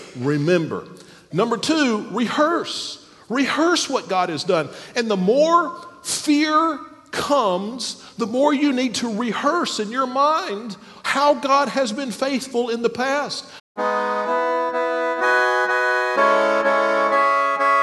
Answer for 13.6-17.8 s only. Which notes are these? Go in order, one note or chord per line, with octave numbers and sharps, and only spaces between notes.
G#3 B3 D#4
B3 E4 B4
B3 E4 B4
F#4 B4 D#5 G#5
F#4 B4 D#5 G#5
G#3 C#4 E4 A4 C#5
G#3 C#4 E4 A4 C#5
C#4 G#4 C#5 E5 G#5
C#4 G#4 C#5 E5 G#5